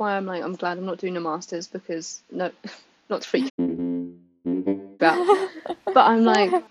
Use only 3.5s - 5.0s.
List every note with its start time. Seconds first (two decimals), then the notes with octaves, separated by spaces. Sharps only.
3.58 F2
3.67 E2
3.78 F2
4.46 F2
4.53 F#2
4.66 G2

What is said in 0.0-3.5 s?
why I'm like, I'm glad I'm not doing a master's because no, not to freak